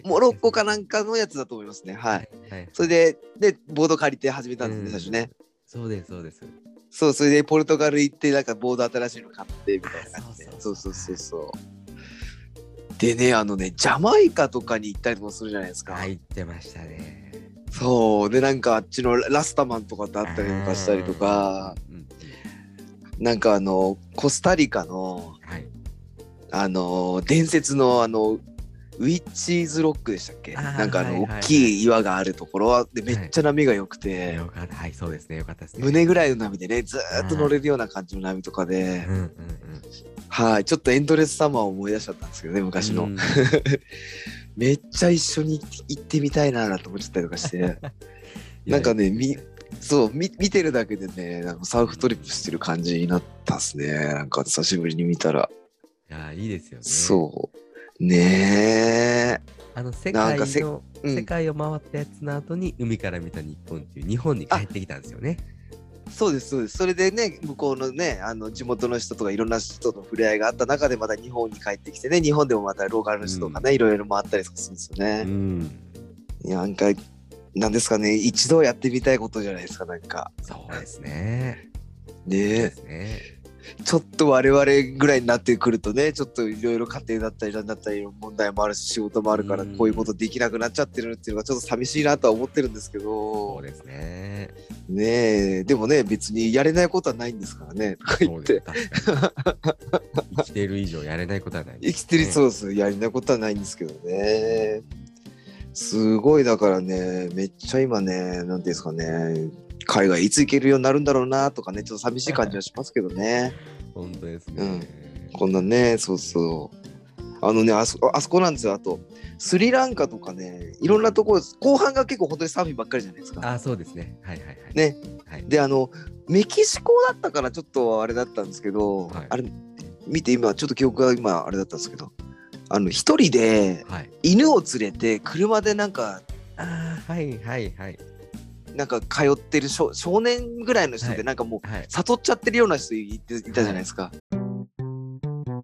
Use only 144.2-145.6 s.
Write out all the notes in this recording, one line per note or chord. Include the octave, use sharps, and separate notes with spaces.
B2 G3
C3
D3
B2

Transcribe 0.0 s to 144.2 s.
モロッコかなんかのやつだと思いますねはいい。はい、それででボード借りて始めたんですねうん最初ねそうです、そうです。そう、それでポルトガル行って、なんかボード新しいの買ってみたいな感じで。あそううそううそうそう。でね、あのね、ジャマイカとかに行ったりとかするじゃないですか。入ってましたね。そう。で、なんかあっちのラスタマンとかってあったりとかしたりとか、うん。うんなんかあの、コスタリカの、はい。あの、伝説のあの、ウィッチーズロックでしたっけ？なんかあの、はいはいはい大きい岩があるところは、でめっちゃ波が良くて、よかった。はい、そうですね。よかったですね。胸ぐらいの波でね、ずーっと乗れるような感じの波とかで。はい、ちょっとエンドレスサマーを思い出しちゃったんですけどね、昔の。うんめっちゃ一緒に行ってみたいなと思っちゃったりとかして、なんかね、み、そう、み見てるだけでね、なんかサーフトリップしてる感じになったっすね。なんか久しぶりに見たら。いや、いいですよね。そう。ねあの、世界の、え。うん世界を回ったやつの後に、海から見た日本っていう、日本に帰ってきたんですよね。そうです、そうです。それでね、向こうのね、あの地元の人とかいろんな人と触れ合いがあった中でまた日本に帰ってきてね、日本でもまたローカルの人とかね、いろいろ回ったりとかするんですよね。うん。いや、なんか、なんですかね、一度やってみたいことじゃないですか、なんか。そうですね。ねですね。ちょっと我々ぐらいになってくるとね、ちょっといろいろ家庭だったりなんだったり問題もあるし、仕事もあるから、うん。こういうことできなくなっちゃってるっていうのがちょっと寂しいなとは思ってるんですけそどう、ですね。ねえ、でもね、別にやれないことはないんですからね、とか言って。生きてる以上やれないことはない、生きてるそうです、やれないことはないんですけどね。すごいだからね、めっちゃ今ね、なんていうんですかね、海外いつ行けるようになるんだろうなとかね、ちょっと寂しい感じはしますけどね。本当ですね。うんこんなね、そうそう。あのね、あそあそこなんですよ。あと、スリランカとかね、いろんなところ、後半が結構本当にサーフィンばっかりじゃないですか。あ、そうですね。はいはいはい。ね。はい、で、あの、メキシコだったからちょっとあれだったんですけど、はいあれ、見て今、ちょっと記憶が今あれだったんですけど、あの、一人ではい。犬を連れて車でなんか、あーはいはいはい。なんか通ってる少少年ぐらいの人で、はいなんかもう、はい。悟っちゃってるような人いていたじゃないですか。